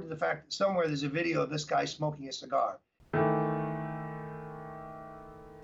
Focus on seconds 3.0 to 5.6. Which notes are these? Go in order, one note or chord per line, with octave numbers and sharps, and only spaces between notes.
D#3 E3 A3